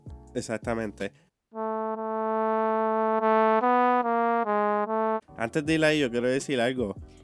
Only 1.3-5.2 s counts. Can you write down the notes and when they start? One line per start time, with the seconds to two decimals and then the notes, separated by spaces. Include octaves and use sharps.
1.54 A3
1.97 A3
3.21 A3
3.62 B3
4.04 A#3
4.45 G#3
4.87 A3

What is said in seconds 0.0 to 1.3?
Exactamente.